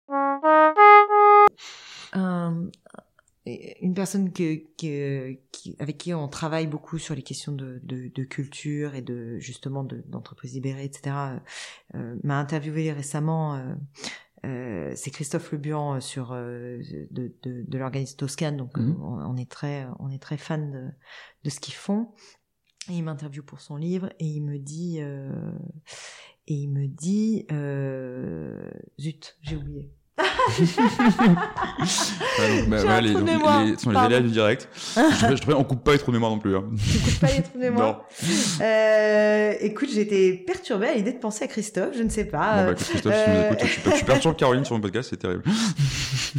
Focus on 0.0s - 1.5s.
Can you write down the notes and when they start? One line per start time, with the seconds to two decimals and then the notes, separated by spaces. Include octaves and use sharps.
0.11 C#4
0.44 D#4
0.77 G#4
1.10 G#4